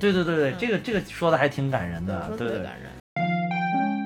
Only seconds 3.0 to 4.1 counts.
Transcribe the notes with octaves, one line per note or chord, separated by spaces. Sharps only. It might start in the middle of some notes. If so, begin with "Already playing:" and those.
D#3 F3 F5
G5
G#3 C#4